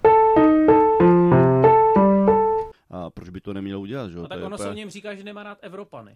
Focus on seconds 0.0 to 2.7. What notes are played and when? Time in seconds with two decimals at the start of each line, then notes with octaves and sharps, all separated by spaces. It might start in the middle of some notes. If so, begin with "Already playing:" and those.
0.05 A4
0.36 D#4
0.68 A4
1.00 F3
1.32 C3
1.64 A4
1.96 G3
2.28 A4